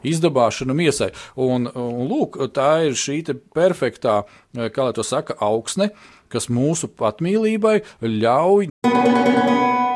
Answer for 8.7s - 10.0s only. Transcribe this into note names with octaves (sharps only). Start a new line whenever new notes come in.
B3
C#4
B3
C#4
B3
C#4
B3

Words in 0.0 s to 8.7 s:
Izdabāšana miesai. Un, un lūk, tā ir šī perfektā, kā lai to saka, augsne, kas mūsu patmīlībai ļauj,